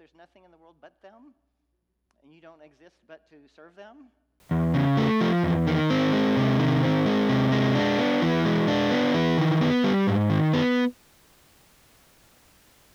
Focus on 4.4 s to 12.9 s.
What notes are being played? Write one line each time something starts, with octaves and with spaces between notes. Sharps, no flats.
E2
C#3
A3
F3
E2
D#3
C4
G#3
C3
D#3
C4
G#3
C3
G#3
D4
B3
E3
G#3
D4
B3
E3
D#3
B3
G3
G#2
D#3
B3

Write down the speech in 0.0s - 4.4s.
There's nothing in the world but them. and you don't exist but to serve them.